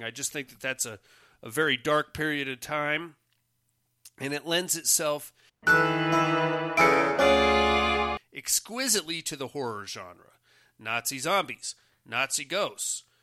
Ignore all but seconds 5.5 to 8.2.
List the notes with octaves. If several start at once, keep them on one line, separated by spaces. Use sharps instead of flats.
D#3 E3 A4 B4 A5 C#6 F#6
E4
E2 C#3 E4 G#4 A4 C#7 D7
D2 C#4 F4 G#4 C#5 D5 F#5